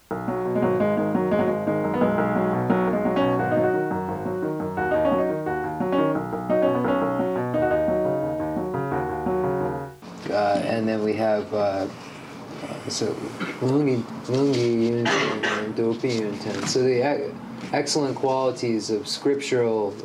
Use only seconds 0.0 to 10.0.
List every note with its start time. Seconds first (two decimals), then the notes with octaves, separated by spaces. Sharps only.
0.11 B1
0.28 F#3
0.45 B2
0.55 G#3
0.62 G#1 F#3
0.80 G#1 G#3
0.97 D#3 G#3
1.14 F#2 F#3
1.31 G#1 G#3
1.39 F#3
1.47 G#1 G#3
1.67 D#3 G#3
1.84 F#2
1.94 B3
2.01 B1 G#3
2.18 B1
2.35 F#3
2.53 B2
2.70 B1 F#3
2.88 B1
2.93 G#3
3.05 F#3
3.16 C#4
3.21 B2
3.39 G#1 F#4
3.51 D#4
3.57 F#3
3.63 F#4
3.73 D#3
3.91 F#2
4.08 G#1
4.25 F#3
4.42 D#3
4.60 F#2
4.77 D#2 F#4
4.91 D#2 D#4
5.05 C#4
5.12 F#3
5.18 D#4
5.29 D#3
5.46 D#2 F#4
5.64 D#2
5.80 F#3
5.92 C#4
5.98 D#3
6.15 B1
6.33 B1
6.49 F#3 D#4
6.62 B2 C#4
6.75 B3
6.85 B1 C#4
7.02 B1
7.19 F#3
7.36 B2
7.54 D#2 D#4
7.62 F#4
7.71 D#2 D#4
7.88 F#3
8.05 C#3
8.22 D#2
8.40 D#2
8.56 F#3
8.74 C#3
8.91 D#2 F#4
9.09 D#2
9.26 F#3
9.43 C#3
9.60 D#2